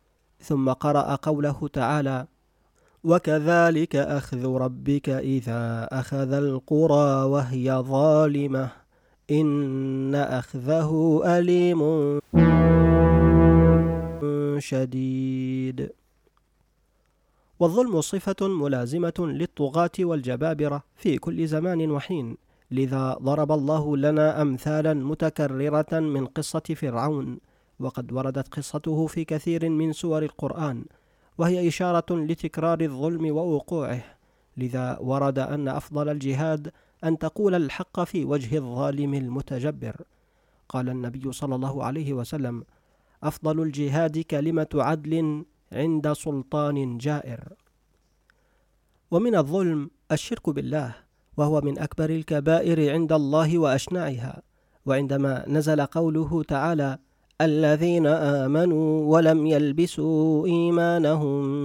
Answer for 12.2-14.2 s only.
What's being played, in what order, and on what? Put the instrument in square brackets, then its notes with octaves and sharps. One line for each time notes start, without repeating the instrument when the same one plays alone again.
[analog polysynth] D#2 E3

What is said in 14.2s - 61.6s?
شديد. والظلم صفة ملازمة للطغاة والجبابرة في كل زمان وحين. لذا ضرب الله لنا أمثالا متكررة من قصة فرعون. وقد وردت قصته في كثير من سور القرآن. وهي إشارة لتكرار الظلم ووقوعه. لذا ورد أن أفضل الجهاد أن تقول الحق في وجه الظالم المتجبر. قال النبي صلى الله عليه وسلم أفضل الجهاد كلمة عدل عند سلطان جائر. ومن الظلم الشرك بالله وهو من أكبر الكبائر عند الله واشنعها وعندما نزل قوله تعالى الذين آمنوا ولم يلبسوا إيمانهم